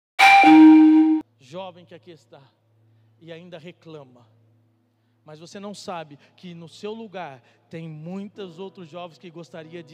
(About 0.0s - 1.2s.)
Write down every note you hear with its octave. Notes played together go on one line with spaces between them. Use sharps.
G5
D#4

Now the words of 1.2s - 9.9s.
jovem que aqui está, e ainda reclama. Mas você não sabe que no seu lugar tem muitos outros jovens que gostaria de